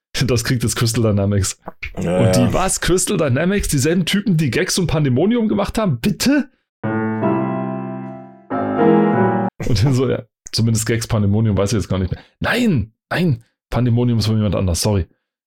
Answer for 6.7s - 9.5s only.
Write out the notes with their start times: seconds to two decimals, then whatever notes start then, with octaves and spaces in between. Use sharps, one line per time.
6.84 A2
7.22 C3 G3 E4 F4 E5
8.50 G#1 C4 F5
8.77 E3 G#3 A#3 F4
9.13 A#2 F#3 G3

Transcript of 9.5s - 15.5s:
Und dann so, ja, zumindest Gags, Pandemonium weiß ich jetzt gar nicht mehr. Nein, nein, Pandemonium ist von jemand anders, sorry.